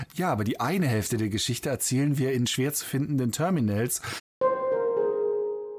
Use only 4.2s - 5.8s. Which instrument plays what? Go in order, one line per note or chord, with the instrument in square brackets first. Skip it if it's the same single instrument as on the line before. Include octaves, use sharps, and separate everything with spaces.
[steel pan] C5
A#4
G#4
A#4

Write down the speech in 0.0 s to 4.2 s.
ja, aber die eine Hälfte der Geschichte erzählen wir in schwer zu findenden Terminals,